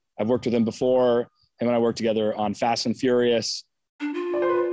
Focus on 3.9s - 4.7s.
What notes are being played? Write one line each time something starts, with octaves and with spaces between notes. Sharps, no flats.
D4
F4
D5
C5
B4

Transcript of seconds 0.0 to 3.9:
I've worked with him before. Him and I worked together on Fast and Furious,